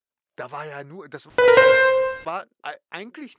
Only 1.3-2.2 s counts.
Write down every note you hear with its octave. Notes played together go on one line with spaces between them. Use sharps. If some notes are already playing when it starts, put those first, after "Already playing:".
B4
A#4
C5